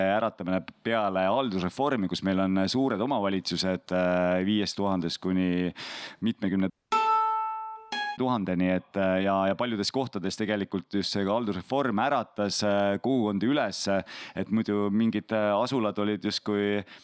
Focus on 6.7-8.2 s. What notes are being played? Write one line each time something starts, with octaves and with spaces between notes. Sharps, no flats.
A4
G#5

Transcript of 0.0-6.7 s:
äratamine peale haldusreformi, kus meil on suured omavalitsused viiest tuhandest kuni mitmekümne